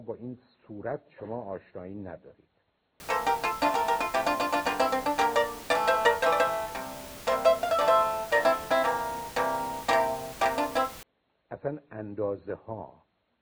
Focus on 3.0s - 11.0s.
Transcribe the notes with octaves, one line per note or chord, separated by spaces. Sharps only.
E3 A#3 A4 C5
G4 A#4
F4 A4
C3 F3 A3 D4 F4
G4 A#4
G4 A#4
F4 A4
C3 F3 A3 E4 G4
D4 F4
D4 F4
D4 F4
D3 G3 A#3 D4 F4
C4 E4
C4
D4
D3 G3 A#3 G4 A#4
A#4 D5
E3 A3 D5 F5
C5 E5
A#4 D5
E3 A3 C5 E5
D5
C5 E5
C3 G3
C3 G3 A#3 C5 E5
C5 E5
F5
E5
D3 F3 A3 D5
C5 E5
D3 F3 A3 A#4 D5
C4 E4
C4 E4
C3 E3 G3 A#3
C3 E3 G3 A#3
C3 G3 A#3 E4 G4
C3 G3 A#3 E4 G4
D4 F4
C4 E4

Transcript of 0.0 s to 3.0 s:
با این صورت شما آشنایی ندارید.